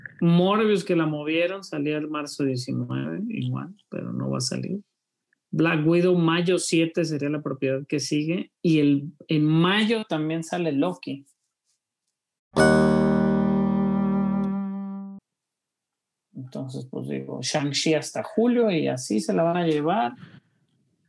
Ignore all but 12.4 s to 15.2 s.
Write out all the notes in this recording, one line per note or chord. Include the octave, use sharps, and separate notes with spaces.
D#2 G3 D#5 F#5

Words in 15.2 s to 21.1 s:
Entonces, pues digo, Shang-Chi hasta julio y así se la van a llevar.